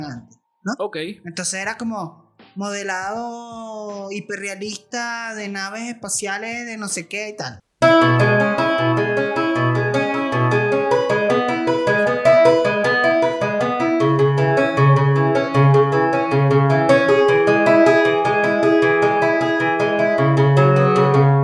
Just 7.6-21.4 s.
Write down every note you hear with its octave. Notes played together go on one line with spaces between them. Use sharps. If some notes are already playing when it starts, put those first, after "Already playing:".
E4
B2
G#3
C#4
E4
B2
G#3
C#4
E4
B2
G#3
C#4
E4
B2
G#3
C#4
B4
G#3
B3
E4
B4
G#3
B3
E4
B4
G#3
B3
E4
B4
G#3
B3
E4
C#3
C#3
E3
C#4
C#3
C#3
E3
C#4
C#3
C#3
E3
C#4
C#3
C#3
E3
C#4
G#4
E3
G#3
E4
G#4
E3
G#3
E4
G#4
E3
G#3
E4
G#4
E3
G#3
E4
C#3
C#3
F#3
B3
C#3
C#3